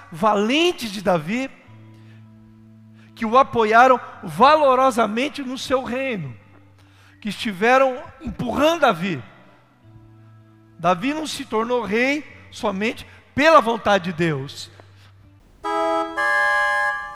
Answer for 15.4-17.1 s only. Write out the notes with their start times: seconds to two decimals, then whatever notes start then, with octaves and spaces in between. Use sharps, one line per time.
15.64 E4 G#4 E5
16.17 D5 G#5 C6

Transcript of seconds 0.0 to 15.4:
valentes de Davi, que o apoiaram valorosamente no seu reino, que estiveram empurrando Davi. Davi não se tornou rei somente pela vontade de Deus,